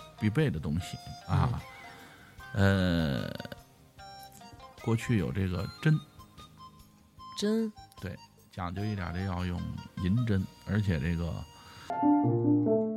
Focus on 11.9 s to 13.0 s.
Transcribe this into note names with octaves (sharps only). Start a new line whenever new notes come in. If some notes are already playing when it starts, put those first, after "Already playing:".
Already playing: F5 A5
D4
A#2
D4
A3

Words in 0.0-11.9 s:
必备的东西啊，嗯呃，过去有这个针，针对讲究一点的要用银针，而且这个